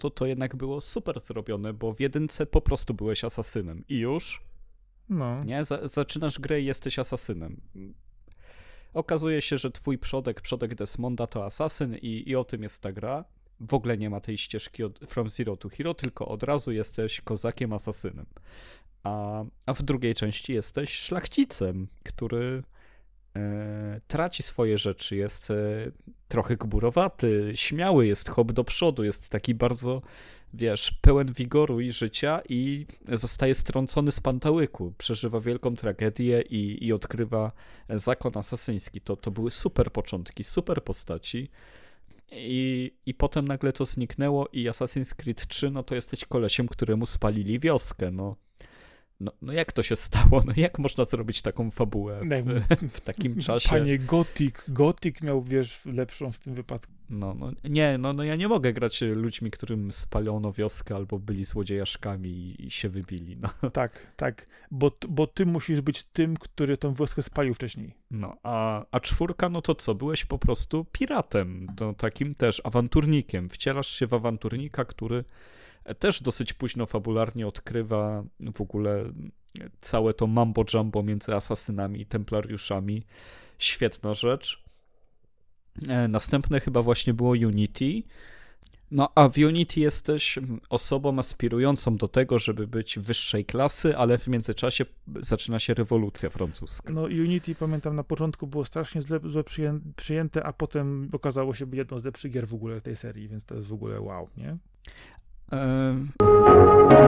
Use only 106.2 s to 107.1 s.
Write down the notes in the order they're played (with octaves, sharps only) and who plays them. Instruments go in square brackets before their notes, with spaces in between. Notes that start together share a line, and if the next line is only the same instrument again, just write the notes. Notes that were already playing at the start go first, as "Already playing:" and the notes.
Already playing: [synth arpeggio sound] G#2 G#3 D#4 [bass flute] G#4
[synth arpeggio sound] F#2 C#3 F#3
[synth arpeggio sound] C#3 B3 D#4 [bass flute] G#4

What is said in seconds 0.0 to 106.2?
to to jednak było super zrobione, bo w jedynce po prostu byłeś asasynem i już. No. Nie, zaczynasz grę i jesteś asasynem. Okazuje się, że twój przodek, przodek Desmonda to asasyn i, i o tym jest ta gra. W ogóle nie ma tej ścieżki od From Zero to Hero, tylko od razu jesteś kozakiem, asasynem. A, a w drugiej części jesteś szlachcicem, który traci swoje rzeczy, jest e, trochę gburowaty, śmiały jest, hop do przodu, jest taki bardzo, wiesz, pełen wigoru i życia i zostaje strącony z pantałyku, przeżywa wielką tragedię i, i odkrywa zakon asasyński. To, to były super początki, super postaci. I, I potem nagle to zniknęło i Assassin's Creed 3, no to jesteś kolesiem, któremu spalili wioskę, no. No, no jak to się stało? No jak można zrobić taką fabułę w, w takim czasie? Panie Gothic, Gothic miał, wiesz, lepszą w tym wypadku. No, no nie, no, no ja nie mogę grać ludźmi, którym spalono wioskę albo byli złodziejaszkami i, i się wybili. No. Tak, tak, bo, bo ty musisz być tym, który tą wioskę spalił wcześniej. No, a, a czwórka, no to co? Byłeś po prostu piratem, to takim też awanturnikiem. Wcielasz się w awanturnika, który też dosyć późno fabularnie odkrywa w ogóle całe to mambo jumbo między asasynami i templariuszami. Świetna rzecz. Następne chyba właśnie było Unity. No a w Unity jesteś osobą aspirującą do tego, żeby być wyższej klasy, ale w międzyczasie zaczyna się rewolucja francuska. No Unity pamiętam na początku było strasznie źle, złe przyjęte, a potem okazało się być jedną z lepszych gier w ogóle tej serii, więc to jest w ogóle wow, nie? E,